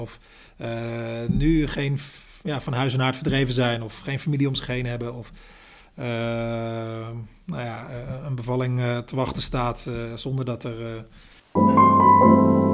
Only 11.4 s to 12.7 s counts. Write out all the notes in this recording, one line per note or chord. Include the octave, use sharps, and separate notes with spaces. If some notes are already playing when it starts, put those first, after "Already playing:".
G2 E3 A3 C4 B5
C6
B5
G2 E3 A3 C4 C6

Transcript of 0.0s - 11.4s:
Of nu geen ja, van huis en haard verdreven zijn, of geen familie om zich heen hebben. Of nou ja, een bevalling te wachten staat zonder dat er